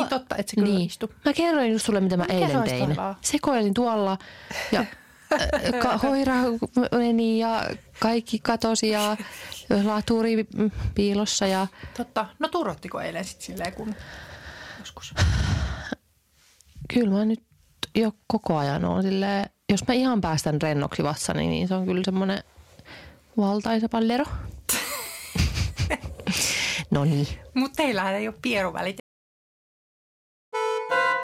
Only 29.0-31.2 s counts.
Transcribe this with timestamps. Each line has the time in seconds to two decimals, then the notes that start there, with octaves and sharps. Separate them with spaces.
30.54 A4 B4
30.91 B4 C5 F5